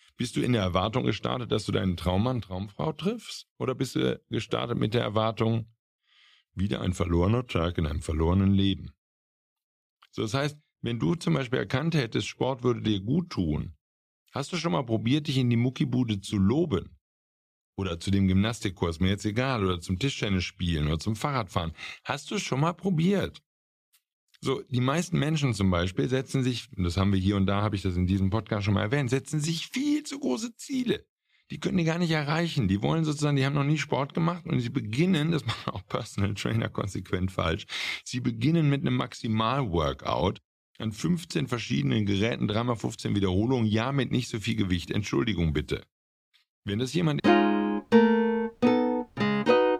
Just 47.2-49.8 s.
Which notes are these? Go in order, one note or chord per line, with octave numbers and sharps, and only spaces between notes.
G#3 C#4 D#4 F4
A3 A#3 A#4
B3 D#4 A4
C#3 G#3
D#4 F#4 B4 D#5